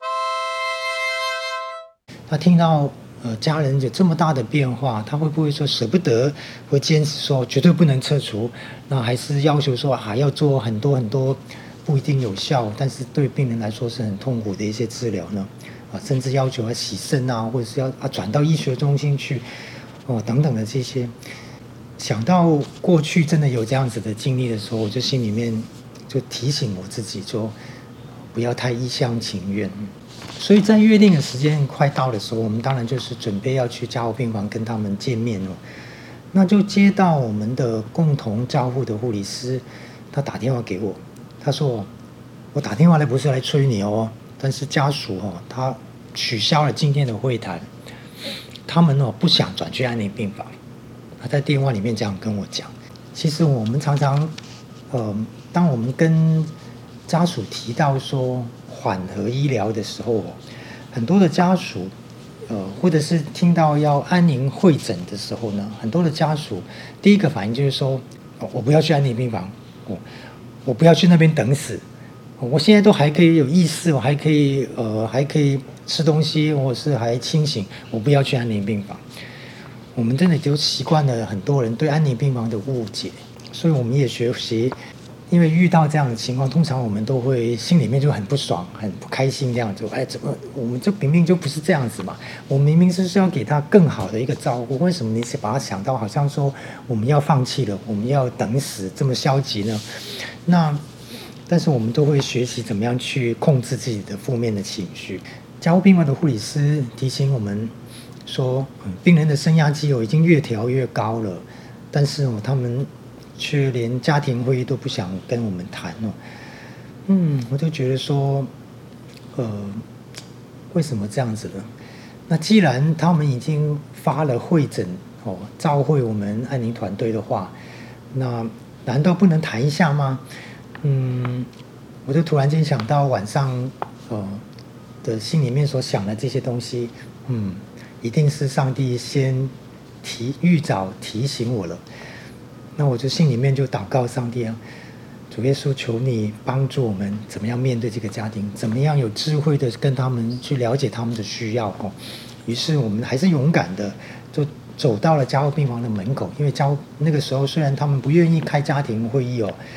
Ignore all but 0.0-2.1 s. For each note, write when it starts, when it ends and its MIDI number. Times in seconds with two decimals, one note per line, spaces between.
0.03 1.87 72
0.03 1.87 76
0.03 1.87 84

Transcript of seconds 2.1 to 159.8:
他听到呃家人有这么大的变化，他会不会说舍不得，会坚持说绝对不能撤除？那还是要求说还要做很多很多不一定有效，但是对病人来说是很痛苦的一些治疗呢？啊，甚至要求要洗肾啊，或者是要啊转到医学中心去，哦等等的这些，想到过去真的有这样子的经历的时候，我就心里面就提醒我自己说，不要太一厢情愿。所以在约定的时间快到的时候，我们当然就是准备要去加护病房跟他们见面了。那就接到我们的共同照护的护理师，他打电话给我，他说我打电话来不是来催你哦。但是家属哦，他取消了今天的会谈，他们哦不想转去安宁病房。他在电话里面这样跟我讲。其实我们常常，呃，当我们跟家属提到说缓和医疗的时候哦，很多的家属，呃，或者是听到要安宁会诊的时候呢，很多的家属第一个反应就是说，我不要去安宁病房，我我不要去那边等死。我现在都还可以有意识，我还可以呃，还可以吃东西，或是还清醒。我不要去安宁病房。我们真的就习惯了很多人对安宁病房的误解，所以我们也学习。因为遇到这样的情况，通常我们都会心里面就很不爽、很不开心，这样子。哎，怎么我们就明明就不是这样子嘛？我明明是需要给他更好的一个照顾，为什么你是把他想到好像说我们要放弃了，我们要等死，这么消极呢？那。但是我们都会学习怎么样去控制自己的负面的情绪。加护病房的护理师提醒我们说，病人的升压机已经越调越高了，但是哦，他们却连家庭会议都不想跟我们谈哦。嗯，我就觉得说，呃，为什么这样子呢？那既然他们已经发了会诊哦，召会我们安宁团队的话，那难道不能谈一下吗？嗯，我就突然间想到晚上，呃，的心里面所想的这些东西，嗯，一定是上帝先提预早提醒我了。那我就心里面就祷告上帝啊。主耶稣，求你帮助我们怎么样面对这个家庭，怎么样有智慧的跟他们去了解他们的需要哦。于是我们还是勇敢的就走到了加护病房的门口，因为加那个时候虽然他们不愿意开家庭会议哦，